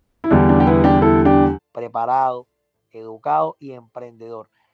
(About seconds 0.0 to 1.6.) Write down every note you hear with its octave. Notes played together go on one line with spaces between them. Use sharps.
E4
E2 D3 G3 D4
D4
G4
B3 E4
D4 G4
E4 A4
D4 G4